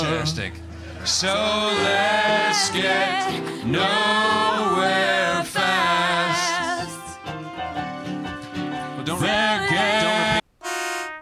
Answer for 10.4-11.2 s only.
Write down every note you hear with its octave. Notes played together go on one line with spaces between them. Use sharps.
D#4 F4 F#4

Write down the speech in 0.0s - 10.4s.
Fantastic. So let's get nowhere fast. Well, don't, re- don't